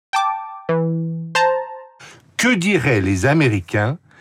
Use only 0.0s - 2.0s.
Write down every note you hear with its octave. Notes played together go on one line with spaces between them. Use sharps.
G5 A5 D6
E3
C5 A5 A#5